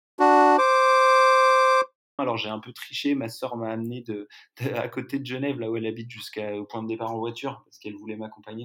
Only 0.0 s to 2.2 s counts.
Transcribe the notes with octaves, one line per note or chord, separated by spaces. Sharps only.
D4 F#4
C5 D6